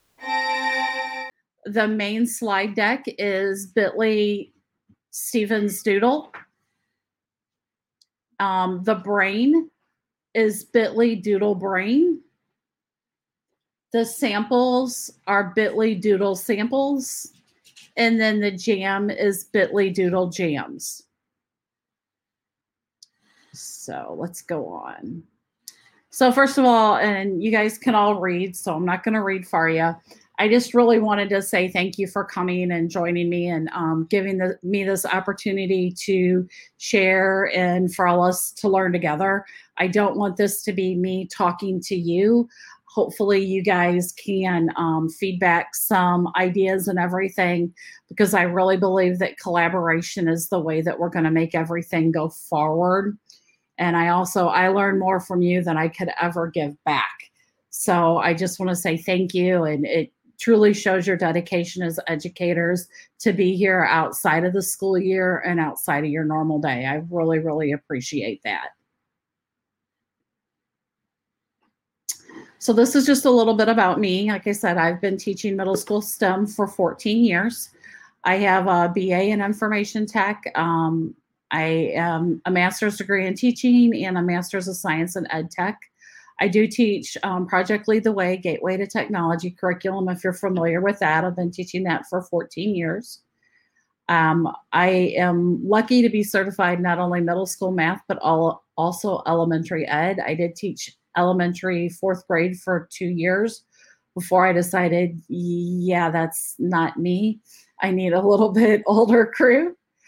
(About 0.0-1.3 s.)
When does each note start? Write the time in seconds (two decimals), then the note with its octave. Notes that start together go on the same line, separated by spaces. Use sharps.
0.23 C4 A5 A#6 D7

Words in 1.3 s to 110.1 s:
The main slide deck is Bitly Stevens Doodle. Um, the brain is bit.ly doodle brain. The samples are bit.ly doodle samples. And then the jam is bit.ly doodle jams. So let's go on. So first of all, and you guys can all read, so I'm not going to read for you. I just really wanted to say thank you for coming and joining me and um, giving the, me this opportunity to share and for all us to learn together. I don't want this to be me talking to you. Hopefully, you guys can um, feedback some ideas and everything because I really believe that collaboration is the way that we're going to make everything go forward. And I also I learn more from you than I could ever give back. So I just want to say thank you, and it truly shows your dedication as educators to be here outside of the school year and outside of your normal day. I really, really appreciate that. So this is just a little bit about me. Like I said, I've been teaching middle school STEM for 14 years. I have a BA in information tech. Um, I am a master's degree in teaching and a master's of science in ed tech. I do teach um, Project Lead the Way, Gateway to Technology curriculum. If you're familiar with that, I've been teaching that for 14 years. Um, I am lucky to be certified not only middle school math, but all, also elementary ed. I did teach elementary fourth grade for two years before I decided, yeah, that's not me. I need a little bit older crew.